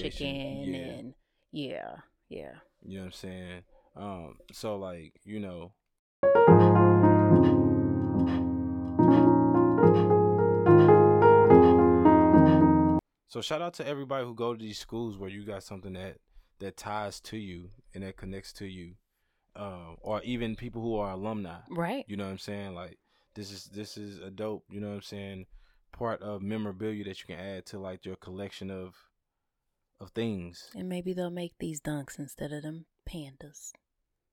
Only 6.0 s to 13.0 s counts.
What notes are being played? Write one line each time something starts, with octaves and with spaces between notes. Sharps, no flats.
C#5
A#4
G#2 F3 G#4
F4
D#4
F2 C#3 F3
F2 F3
A#2 F3 D#4
C#4
D#4
D#4
F4
A#4
G#2 F3 G#4
G#4
A#4
G#2 D#3 F4
G#4
F4
A#4
A#4
F2 F3 G#4
F4
D#4
F2 D#3 D#4
D#4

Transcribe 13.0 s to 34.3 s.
so shout out to everybody who go to these schools where you got something that that ties to you and that connects to you. Um, or even people who are alumni. Right. You know what I'm saying? Like this is this is a dope, you know what I'm saying, part of memorabilia that you can add to like your collection of of things. And maybe they'll make these dunks instead of them pandas.